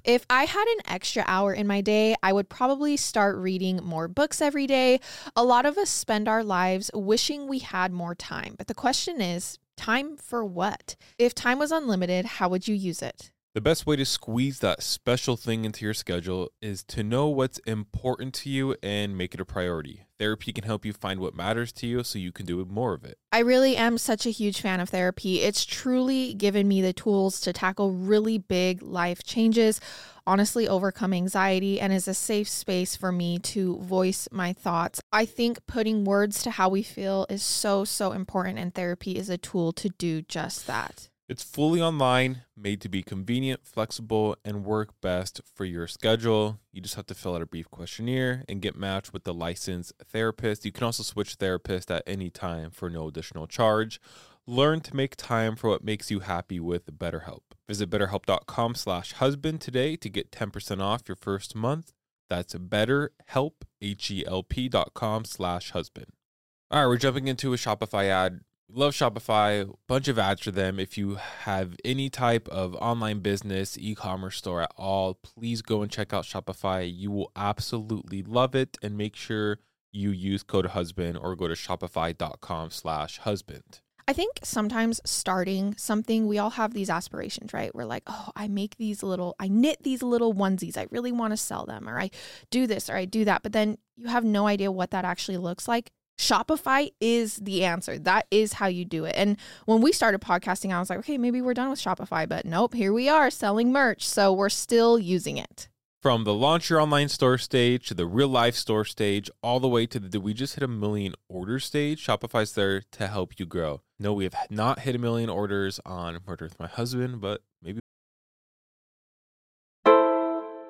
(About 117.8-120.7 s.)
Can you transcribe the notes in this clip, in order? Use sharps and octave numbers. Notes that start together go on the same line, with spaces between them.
E4 A4 C5 E5